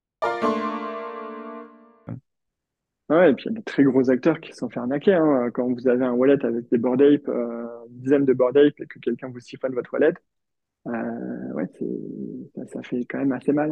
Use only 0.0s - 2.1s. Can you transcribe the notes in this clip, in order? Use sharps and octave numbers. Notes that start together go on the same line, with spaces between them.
F4 A#4 D5
A3 A#3 D4 C6 C#6